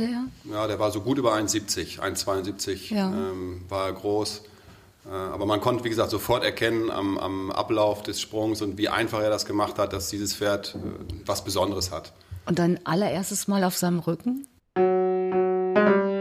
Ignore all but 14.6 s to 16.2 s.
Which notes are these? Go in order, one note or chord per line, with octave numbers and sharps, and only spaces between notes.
F#3
F#3
G#3
G3